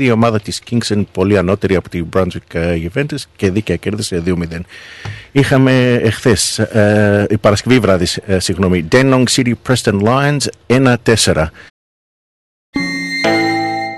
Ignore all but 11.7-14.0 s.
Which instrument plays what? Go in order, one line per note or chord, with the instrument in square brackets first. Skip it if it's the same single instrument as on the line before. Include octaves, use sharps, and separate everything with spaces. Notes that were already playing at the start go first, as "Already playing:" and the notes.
[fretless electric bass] F3 C#4 [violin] A#6 C7
[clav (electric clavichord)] A2 E3 [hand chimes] E5 G5